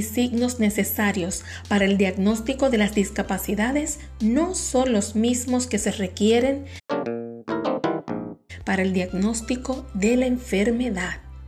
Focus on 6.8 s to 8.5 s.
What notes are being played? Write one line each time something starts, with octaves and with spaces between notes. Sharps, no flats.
C#3 F#3 A#3 D4 A#4 C#5
A#2
D#2 A2 E4 A#4
F3 A3 B3 C4 D4 D#4
D#3 E3 G3 E4 F4 F#5
A#1 G#2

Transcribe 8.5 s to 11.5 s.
para el diagnóstico de la enfermedad.